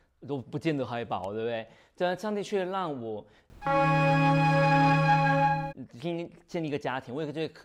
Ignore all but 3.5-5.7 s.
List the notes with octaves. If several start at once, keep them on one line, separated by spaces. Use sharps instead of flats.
D#3 C#4 G#5